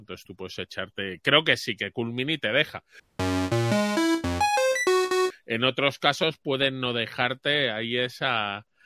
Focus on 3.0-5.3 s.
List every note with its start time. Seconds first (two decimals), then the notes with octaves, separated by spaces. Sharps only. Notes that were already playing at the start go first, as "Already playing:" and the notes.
3.19 F#2
3.52 A#2
3.72 G#3
3.97 E4
4.24 F2
4.41 G#5
4.57 C5
4.75 B6
4.87 F#4
5.11 F#4